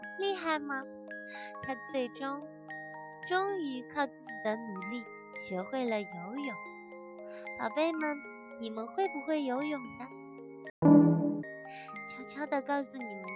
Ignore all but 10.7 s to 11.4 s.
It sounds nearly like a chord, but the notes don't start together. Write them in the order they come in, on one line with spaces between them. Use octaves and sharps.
E3 D4 G#3